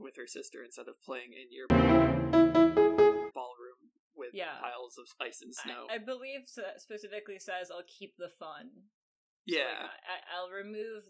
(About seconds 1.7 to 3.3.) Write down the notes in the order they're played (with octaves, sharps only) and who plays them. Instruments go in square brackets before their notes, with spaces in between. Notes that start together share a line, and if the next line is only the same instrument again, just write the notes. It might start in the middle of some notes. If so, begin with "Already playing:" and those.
Already playing: [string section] D#2 C#3 E3 C4
[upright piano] E4
E4
E4
G#4
G#4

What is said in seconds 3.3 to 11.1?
ballroom with Yeah. piles of ice and snow." I, I believe specifically says I'll keep the fun. So, yeah. like, I, I'll remove